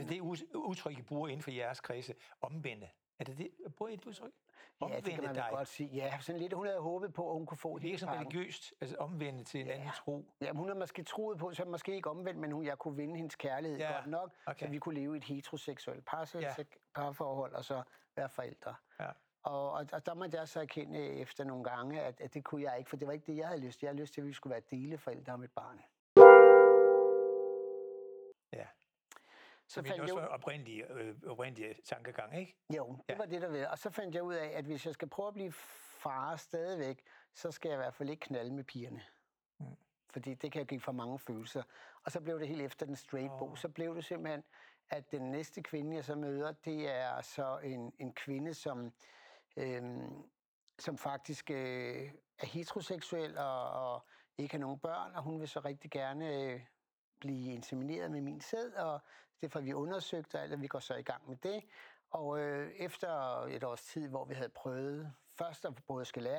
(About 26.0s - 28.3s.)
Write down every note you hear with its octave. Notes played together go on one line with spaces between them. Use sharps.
G4 A#4 B4 F5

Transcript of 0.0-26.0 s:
det det us- udtryk, I bruger inden for jeres kredse? Omvende. Er det det? Bruger I det udtryk? Ja, det kan man dig. godt sige. Ja, sådan lidt. Hun havde håbet på, at hun kunne få Det hele virker som religiøst, altså omvende til en anden tro. Ja, hun har måske troet på, så måske ikke omvendt, men hun, jeg kunne vinde hendes kærlighed Ja, ja, godt nok, okay. så vi kunne leve i et heteroseksuelt par, Ja. ja. parforhold og så være forældre. Ja. Og, og, og der måtte jeg så erkende efter nogle gange, at, at det kunne jeg ikke, for det var ikke det, jeg havde lyst til. Jeg havde lyst til, at vi skulle være deleforældre om et barn.